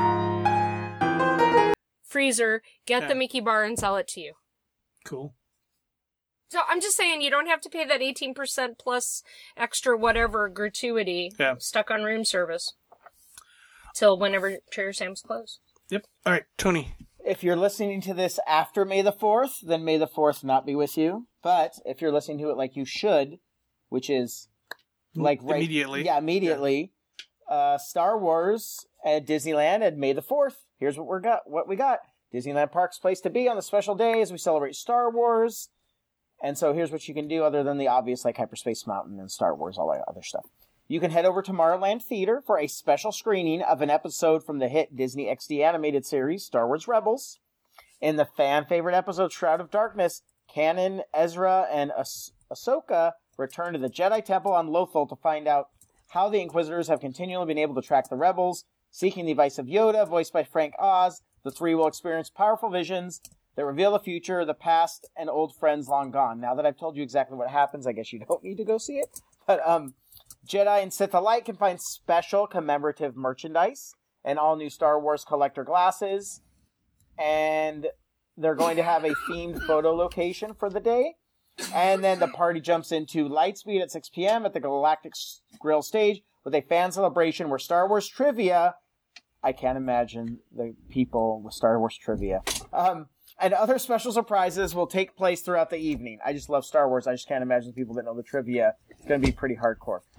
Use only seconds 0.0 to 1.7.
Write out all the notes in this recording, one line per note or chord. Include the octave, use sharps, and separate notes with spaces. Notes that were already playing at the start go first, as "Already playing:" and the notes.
Already playing: G#2 F3 A#5
G#5
F2 E3 G5
C5
A#4
A#4
G#4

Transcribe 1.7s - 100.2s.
freezer, get Yeah. the Mickey bar, and sell it to you. Cool. So I'm just saying you don't have to pay that 18% plus extra whatever gratuity Yeah. stuck on room service till whenever Trader Sam's close. Yep. All right, Tony. If you're listening to this after May the 4th, then May the 4th not be with you. But if you're listening to it like you should, which is like right, Immediately. Yeah, immediately. Uh, Star Wars at Disneyland at May the 4th. Here's what we got. What we got. Disneyland Park's place to be on the special day as we celebrate Star Wars. And so here's what you can do other than the obvious like Hyperspace Mountain and Star Wars, all that other stuff. You can head over to Tomorrowland Theater for a special screening of an episode from the hit Disney XD animated series, Star Wars Rebels. In the fan favorite episode Shroud of Darkness, Kanan, Ezra, and ah- Ahsoka return to the Jedi Temple on Lothal to find out how the Inquisitors have continually been able to track the rebels. Seeking the advice of Yoda, voiced by Frank Oz, the three will experience powerful visions that reveal the future, the past, and old friends long gone. Now that I've told you exactly what happens, I guess you don't need to go see it. But um, Jedi and Sith alike can find special commemorative merchandise and all new Star Wars collector glasses. And they're going to have a themed photo location for the day. And then the party jumps into Lightspeed at 6 p.m. at the Galactic Grill stage with a fan celebration where Star Wars trivia. I can't imagine the people with Star Wars trivia. Um, and other special surprises will take place throughout the evening. I just love Star Wars. I just can't imagine the people that know the trivia. It's going to be pretty hardcore.